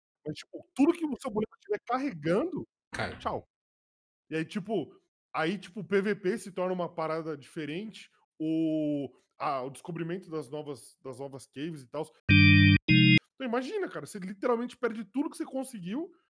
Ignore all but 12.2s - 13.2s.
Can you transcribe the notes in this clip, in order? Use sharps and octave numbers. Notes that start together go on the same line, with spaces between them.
G2 D#3 G3 D4
C3 F3 G#3 D#4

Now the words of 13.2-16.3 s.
Então, imagina, cara, você literalmente perde tudo que você conseguiu.